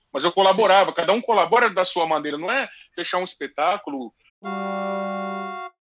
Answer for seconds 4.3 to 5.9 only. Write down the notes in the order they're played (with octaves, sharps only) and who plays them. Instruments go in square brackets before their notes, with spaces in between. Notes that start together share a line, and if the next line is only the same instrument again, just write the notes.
[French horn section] G3 [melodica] F#4 F5